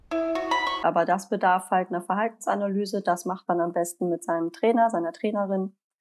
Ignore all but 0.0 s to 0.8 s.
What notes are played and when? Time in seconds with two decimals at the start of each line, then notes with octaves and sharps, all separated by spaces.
0.11 E4
0.35 F#4
0.51 B5
0.67 C#6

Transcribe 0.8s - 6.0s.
Aber das bedarf halt einer Verhaltensanalyse. Das macht man am besten mit seinem Trainer, seiner Trainerin.